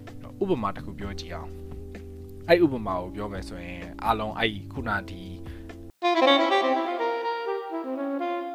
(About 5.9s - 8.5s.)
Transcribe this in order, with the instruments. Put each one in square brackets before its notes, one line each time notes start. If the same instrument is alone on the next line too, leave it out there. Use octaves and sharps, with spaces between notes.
[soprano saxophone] F4
E4
C4
C#4
E4
G4
C4
E4
F4
A#4
A#4
G4
E4
C4
C#4
F4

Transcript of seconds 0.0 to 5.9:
ဥပမာတစ်ခုပြောကြည့်အောင်အဲ့ဥပမာကိုပြောမယ်ဆိုရင်အားလုံးအဲ့ခုနဒီ